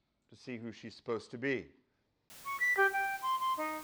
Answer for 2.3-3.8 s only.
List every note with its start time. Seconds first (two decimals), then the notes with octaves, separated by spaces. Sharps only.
2.46 C#6
2.60 B6
2.77 G4
2.93 G5
3.22 C6
3.40 C6
3.58 D#4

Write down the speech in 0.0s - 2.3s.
to see who she's supposed to be.